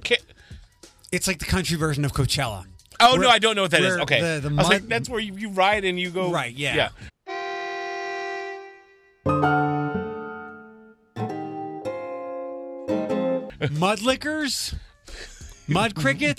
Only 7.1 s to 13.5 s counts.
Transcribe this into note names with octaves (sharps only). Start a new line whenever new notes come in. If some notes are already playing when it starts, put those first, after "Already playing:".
F4 G4
D3 C5 D#6
A4 F#5 F6
A3
A#2 D3 D#3 F#3 A3
D#3 G4
C#4 F4 A#4 C5
D#3 G3 A3 D#4 C5
F3 G#3 C4 A4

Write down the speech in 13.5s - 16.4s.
mud lickers, mud crickets.